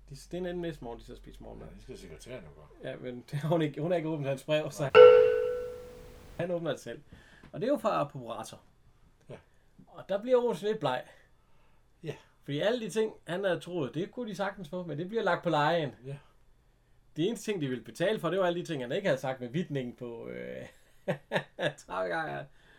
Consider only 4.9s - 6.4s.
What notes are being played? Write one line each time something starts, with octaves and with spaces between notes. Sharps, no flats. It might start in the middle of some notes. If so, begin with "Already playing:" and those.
A4 B4